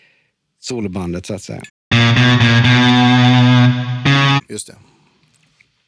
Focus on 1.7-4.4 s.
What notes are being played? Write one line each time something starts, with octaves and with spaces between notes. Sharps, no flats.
A#2
B2
A#2
B2
C#3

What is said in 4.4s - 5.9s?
Just det.